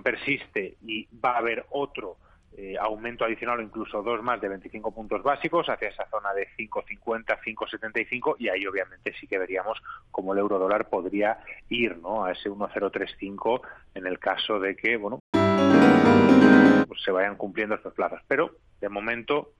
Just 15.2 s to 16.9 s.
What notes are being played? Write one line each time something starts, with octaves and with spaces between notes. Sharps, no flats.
G2 E4
C#4
D#3 G#3 A#3
B3
G2 A#3
C4
D#3 G#3
B3
C4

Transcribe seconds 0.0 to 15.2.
persiste y va a haber otro eh, aumento adicional o incluso dos más de 25 puntos básicos hacia esa zona de 5,50, 5,75 y ahí obviamente sí que veríamos cómo el euro dólar podría ir ¿no? a ese 1,035 en el caso de que bueno